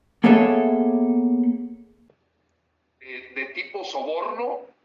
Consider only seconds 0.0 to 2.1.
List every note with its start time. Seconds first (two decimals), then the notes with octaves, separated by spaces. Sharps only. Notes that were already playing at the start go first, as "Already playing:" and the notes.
0.24 A#3 B3 G#4 A4 C#5 E5